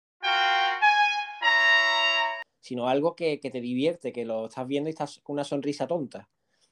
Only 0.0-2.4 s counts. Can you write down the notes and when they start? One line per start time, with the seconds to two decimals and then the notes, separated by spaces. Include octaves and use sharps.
0.23 F4 F#4 A#4 F5 G5
0.82 G#5
1.42 E4 C#5 A#5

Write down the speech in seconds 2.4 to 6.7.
sino algo que, que te divierte, que lo estás viendo y estás con una sonrisa tonta.